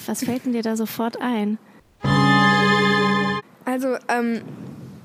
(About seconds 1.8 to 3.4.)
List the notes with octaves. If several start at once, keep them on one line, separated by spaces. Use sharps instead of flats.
G2 C#3 G#4 C6 A6